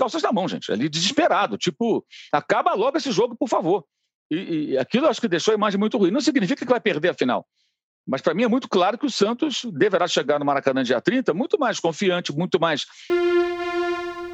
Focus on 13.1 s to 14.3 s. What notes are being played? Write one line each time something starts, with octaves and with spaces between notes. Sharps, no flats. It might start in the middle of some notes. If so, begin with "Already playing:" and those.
Already playing: F4
F4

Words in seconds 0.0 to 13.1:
calças na mão, gente, ali desesperado, tipo, acaba logo esse jogo, por favor. E, e aquilo acho que deixou a imagem muito ruim. Não significa que vai perder a final. Mas para mim é muito claro que o Santos deverá chegar no Maracanã dia 30 muito mais confiante, muito mais